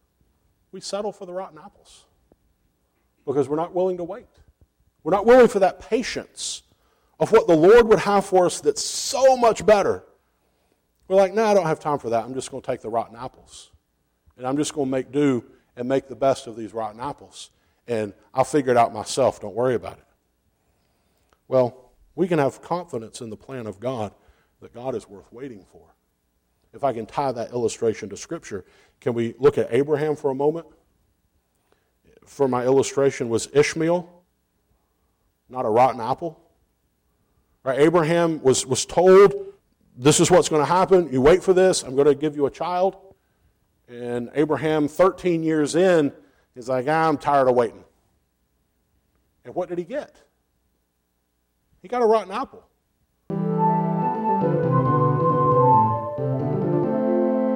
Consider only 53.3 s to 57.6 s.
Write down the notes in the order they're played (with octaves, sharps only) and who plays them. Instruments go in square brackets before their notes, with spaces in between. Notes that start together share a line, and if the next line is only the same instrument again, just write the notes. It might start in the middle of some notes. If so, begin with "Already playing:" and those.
Already playing: [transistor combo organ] E3 G3
[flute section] A4
A5
E5
A4
[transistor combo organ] B3 [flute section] A5
[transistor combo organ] A3 [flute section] A5
[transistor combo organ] G3 [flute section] A4
[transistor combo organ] D3 F3 [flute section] B4
[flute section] B4
[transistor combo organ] C3 E3
[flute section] C6
[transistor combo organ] B2 D3 [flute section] B4
[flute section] B4
C6
[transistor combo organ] E3
[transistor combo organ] B2 D3 [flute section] B4
[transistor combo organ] D3 [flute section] C6
[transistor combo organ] C3
[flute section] A5
[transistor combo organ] A2 [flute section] C6
[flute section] D5
D5
[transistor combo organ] C3 [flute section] A4
[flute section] E5
[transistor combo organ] B2 D3
[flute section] A4
[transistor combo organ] G3
[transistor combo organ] D3 F3 [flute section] F4
[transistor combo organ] D4 [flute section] A4
[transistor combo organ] A3 C4
[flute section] E5
F4
E5
E5